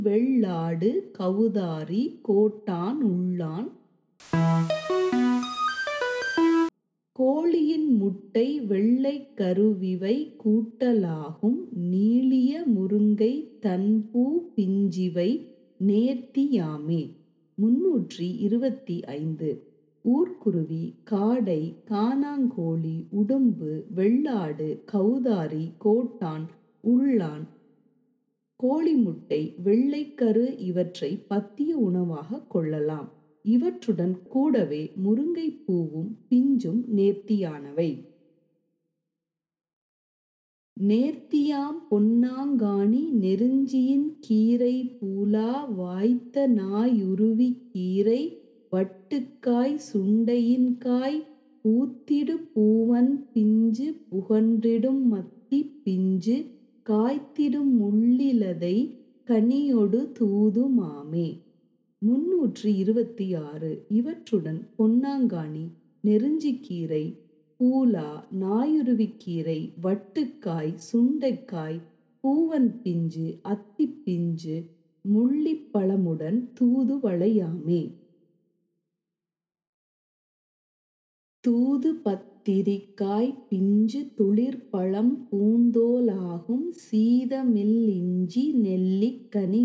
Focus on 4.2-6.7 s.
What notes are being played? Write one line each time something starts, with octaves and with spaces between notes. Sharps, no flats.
E3
D#5
F#4
B3
D#6
G6
D5
B4
G6
E4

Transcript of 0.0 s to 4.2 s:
வெள்ளாடு கவுதாரி கோட்டான் உள்ளான்